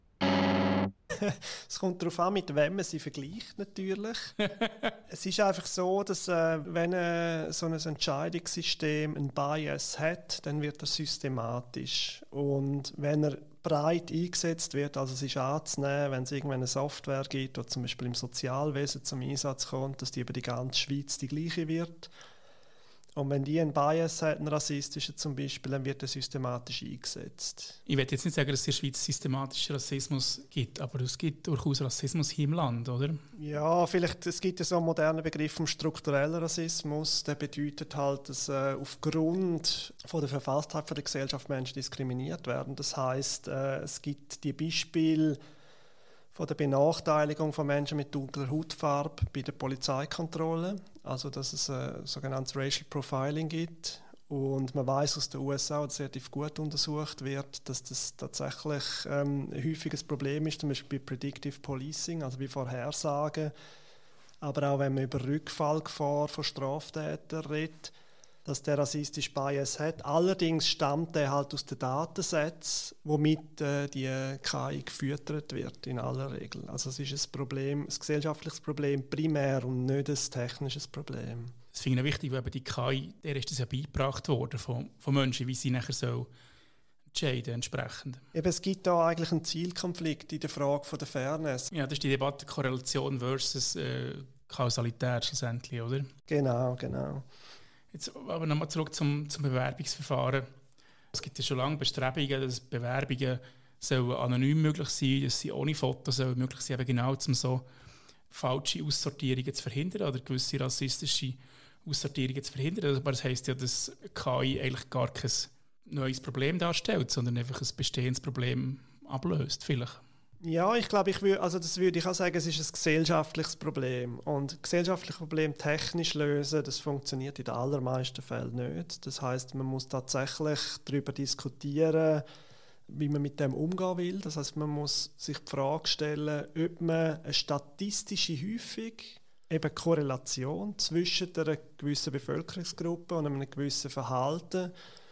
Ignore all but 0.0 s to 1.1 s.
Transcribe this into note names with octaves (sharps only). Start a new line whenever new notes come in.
G2 C#4